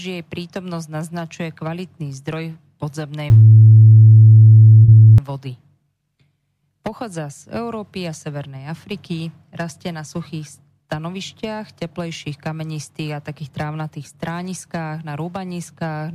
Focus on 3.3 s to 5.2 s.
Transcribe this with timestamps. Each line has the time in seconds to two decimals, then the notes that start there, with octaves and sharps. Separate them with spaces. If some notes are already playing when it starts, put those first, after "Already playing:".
Already playing: A2
4.88 A2